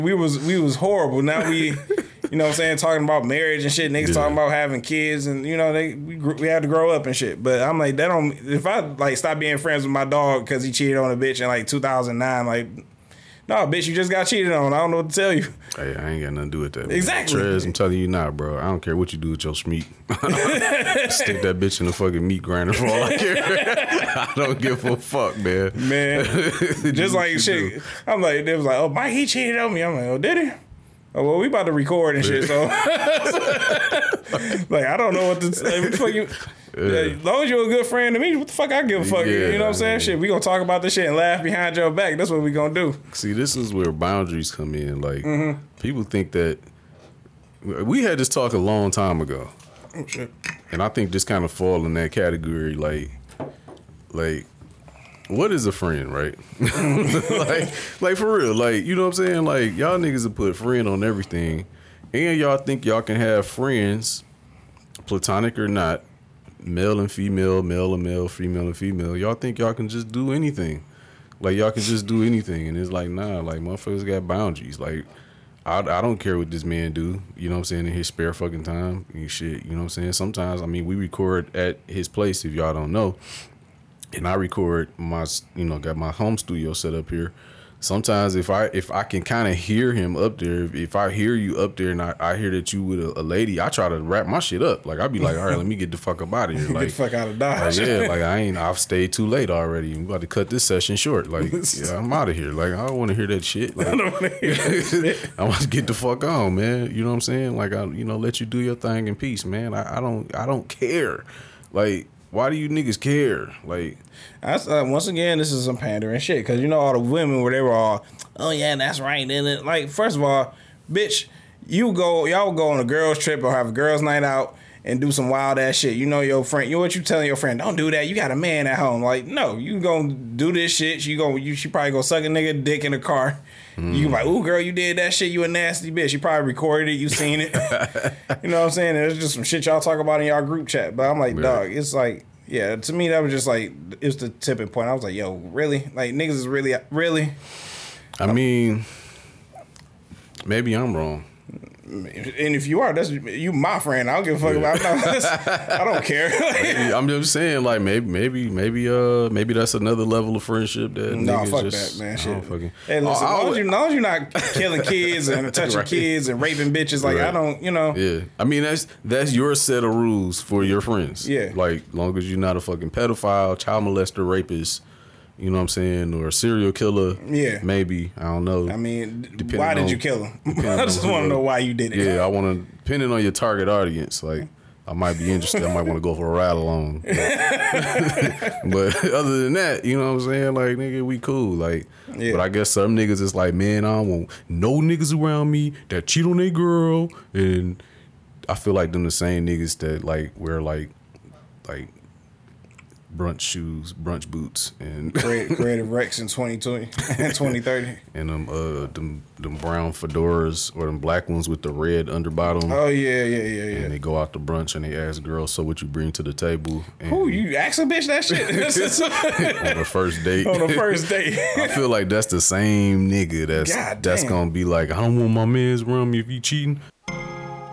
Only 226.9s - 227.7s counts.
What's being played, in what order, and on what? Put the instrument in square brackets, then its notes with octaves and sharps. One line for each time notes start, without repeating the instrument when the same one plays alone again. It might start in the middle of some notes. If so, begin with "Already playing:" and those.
[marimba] C#3 [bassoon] F3 [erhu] G#4 [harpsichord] C6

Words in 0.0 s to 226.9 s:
We was we was horrible. Now we. You know what I'm saying? Talking about marriage and shit. Niggas Yeah. talking about having kids and you know they we, grew, we had to grow up and shit. But I'm like that don't. If I like stop being friends with my dog because he cheated on a bitch in like 2009, like no, bitch, you just got cheated on. I don't know what to tell you. Hey, I ain't got nothing to do with that. Exactly. Trez, I'm telling you now, bro. I don't care what you do with your meat. Stick that bitch in the fucking meat grinder for all I care. I don't give a fuck, man. man. Just like shit. do. I'm like, they was like, oh, Mike, he cheated on me. I'm like, oh, did he? Oh, well, we about to record and shit, so like, I don't know what to the fuck you? As long as you're a good friend to me, what the fuck I give a fuck? Yeah, you know what I'm saying? Mean- Shit, we gonna talk about this shit and laugh behind your back. That's what we gonna do. See, this is where boundaries come in. Like Mm-hmm. people think that we had this talk a long time ago, Oh shit. and I think this kind of fall in that category. Like, like what is a friend, right? like, like for real, like you know what I'm saying? Like y'all niggas have put friend on everything, and y'all think y'all can have friends, platonic or not, male and female, male and male, female and female. Y'all think y'all can just do anything, like y'all can just do anything, and it's like nah, like motherfuckers got boundaries, like. I, I don't care what this man do, you know what I'm saying, in his spare fucking time and shit, you know what I'm saying? Sometimes, I mean, we record at his place if y'all don't know and I record my you know got my home studio set up here. Sometimes if I if I can kind of hear him up there, if, if I hear you up there and I, I hear that you with a, a lady, I try to wrap my shit up. Like I'd be like, all right, let me get the fuck up out of here. Get Like, the fuck out of like, Dodge. yeah, like I ain't I've stayed too late already. I'm about to cut this session short. Like yeah, I'm out of here. Like I don't want to hear that shit. Like, I don't wanna hear that. I want to get the fuck on, man. You know what I'm saying? Like I, you know, let you do your thing in peace, man. I, I don't, I don't care. Like, why do you niggas care? Like, That's, uh, once again, this is some pandering shit because you know all the women where they were all, oh yeah, that's right. Then like, first of all, bitch, you go, y'all go on a girls trip or have a girls night out and do some wild ass shit. You know your friend, you know what you telling your friend? Don't do that. You got a man at home. Like, no, you gonna do this shit. You go, you she probably gonna suck a nigga dick in the car. You mm. like, ooh, girl, you did that shit. You a nasty bitch. You probably recorded it. You seen it. you know what I'm saying? There's just some shit y'all talk about in y'all group chat. But I'm like, Yeah. dog, it's like, yeah, to me that was just like it's the tipping point. I was like, yo, really? Like niggas is really really I mean, maybe I'm wrong. And if you are, that's you my friend. I don't give a fuck about I don't care. I'm just saying, like, maybe, maybe, maybe, uh, maybe that's another level of friendship that. No, fuck just, that, man. Shit. fucking. Hey, listen, I- as, long as, you, long as you're not killing kids and touching Right. kids and raping bitches, like I don't, you know. Yeah, I mean that's that's your set of rules for your friends. Yeah. like long as you're not a fucking pedophile, child molester, rapist, you know what I'm saying, or a serial killer. Yeah. maybe I don't know. I mean, Depending why did on- you kill him? I just want to know why you did it. yeah, I want to depending on your target audience. Like I might be interested. I might want to go for a ride along. but other than that, you know what I'm saying? Like nigga, we cool. Like, Yeah. but I guess some niggas is like, man, I don't want no niggas around me that cheat on their girl, and I feel like them the same niggas that like wear like like brunch shoes, brunch boots, and Creative, Creative Rex in 2020 and 2030. and them uh them them brown fedoras or them black ones with the red underbottom. Oh yeah, yeah, yeah, yeah. And they go out to brunch and they ask girls, "So what you bring to the table?" And Who you ask a bitch that shit on the first date? on the first date? I feel like that's the same nigga that's God that's damn. gonna be like, I don't want my man's around me if you cheating.